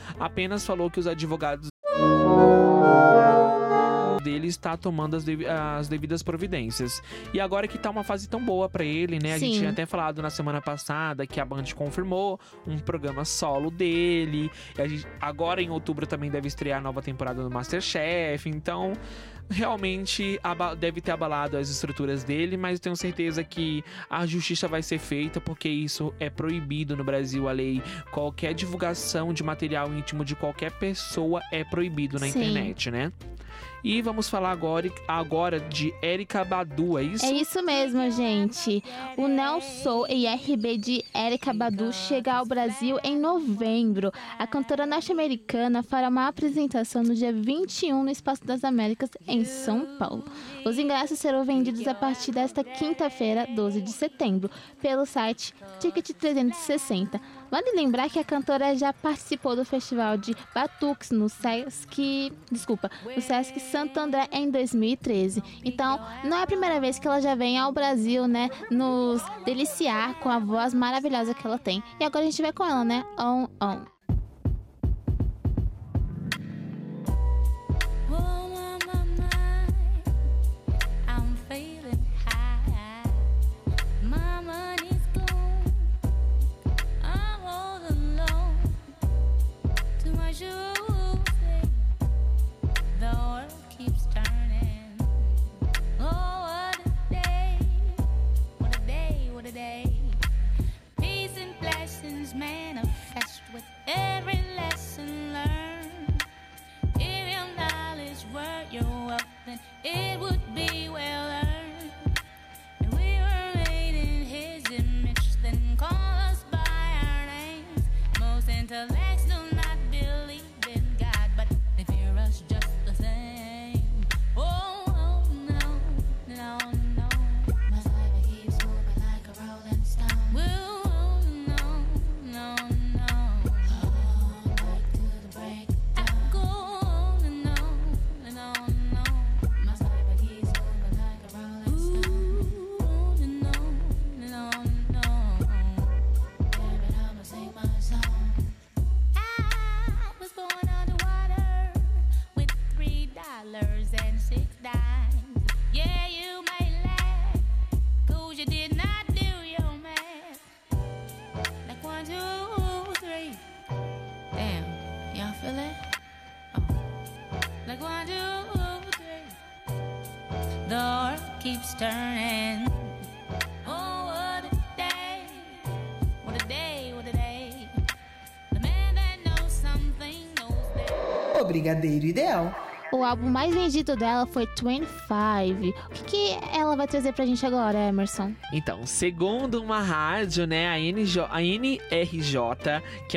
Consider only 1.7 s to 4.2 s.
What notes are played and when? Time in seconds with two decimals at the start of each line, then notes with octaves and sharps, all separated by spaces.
1.86 D5
1.91 D#2 C#5
2.22 F#3
2.37 B4
2.51 D#3
2.80 C#3 A#4
3.11 A#3
3.26 A4
3.40 A#3
3.69 D3 G#4
3.99 G3